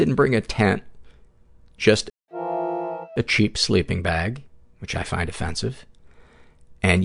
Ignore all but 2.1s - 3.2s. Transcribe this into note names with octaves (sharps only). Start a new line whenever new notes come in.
E3 F3 F4 A#4 E5